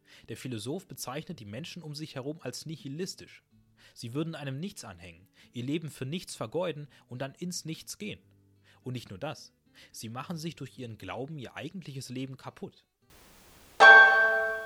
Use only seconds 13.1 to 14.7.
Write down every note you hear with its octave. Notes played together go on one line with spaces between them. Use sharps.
A3 G5 C#6